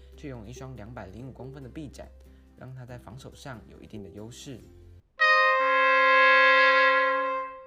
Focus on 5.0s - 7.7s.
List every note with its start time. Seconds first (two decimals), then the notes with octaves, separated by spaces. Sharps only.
5.20 C5 D#5
5.61 C#4